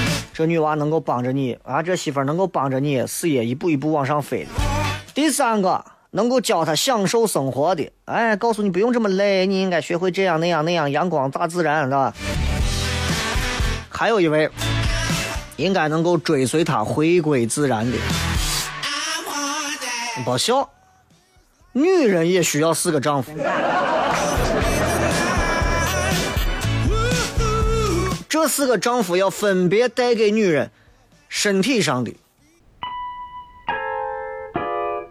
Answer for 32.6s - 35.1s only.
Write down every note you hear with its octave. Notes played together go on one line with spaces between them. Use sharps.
B5
A4 C5 G#5 A#5
F4 G#4 B4 D5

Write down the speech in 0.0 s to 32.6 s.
这女娃能够帮着你啊，这媳妇能够帮着你事业一步一步往上飞的。第三个，能够教他享受生活的，哎，告诉你不用这么累，你应该学会这样那样那样，阳光大自然，是吧？还有一位，应该能够追随他回归自然的。别笑，女人也需要四个丈夫。这四个丈夫要分别带给女人身体上的、